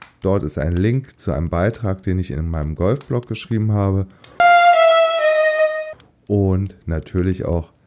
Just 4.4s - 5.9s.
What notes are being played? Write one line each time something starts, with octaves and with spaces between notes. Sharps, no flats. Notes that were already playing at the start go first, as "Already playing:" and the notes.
Already playing: F5
E5
D#5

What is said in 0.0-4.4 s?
Dort ist ein Link zu einem Beitrag, den ich in meinem Golfblog geschrieben habe.